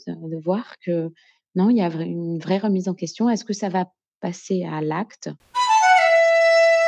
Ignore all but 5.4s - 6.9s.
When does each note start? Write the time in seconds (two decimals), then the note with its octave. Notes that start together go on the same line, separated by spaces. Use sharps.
5.54 B5
5.68 A5
5.81 F#5
5.95 F#5
5.98 E5